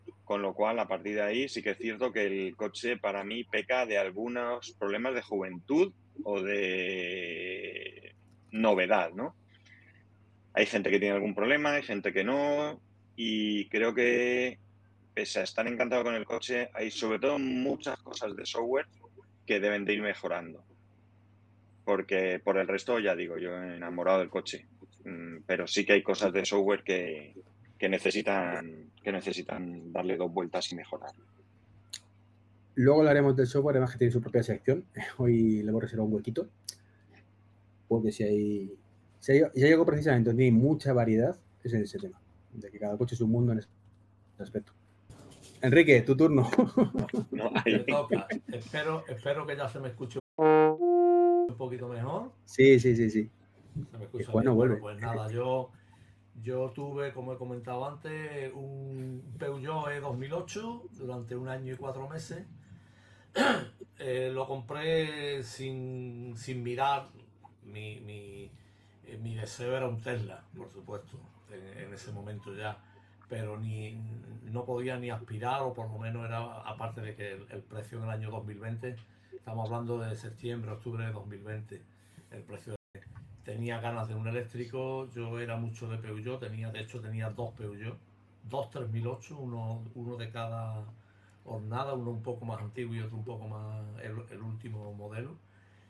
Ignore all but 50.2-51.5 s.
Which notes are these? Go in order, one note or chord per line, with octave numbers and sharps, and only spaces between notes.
D#3
F4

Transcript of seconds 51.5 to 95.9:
un poquito mejor. Sí, sí, sí, sí. Se me escucha bueno, vuelve. Pues nada, yo, yo tuve, como he comentado antes, un Peugeot E 2008 durante un año y cuatro meses. Eh, lo compré sin, sin mirar mi, mi eh, mi deseo era un Tesla, por supuesto, en, ese momento ya, pero ni no podía ni aspirar, o por lo menos era, aparte de que el, precio en el año 2020, estamos hablando de septiembre, octubre de 2020, el precio tenía ganas de un eléctrico, yo era mucho de Peugeot, tenía, de hecho tenía dos Peugeot, dos 3008, uno, uno de cada hornada, uno un poco más antiguo y otro un poco más el último modelo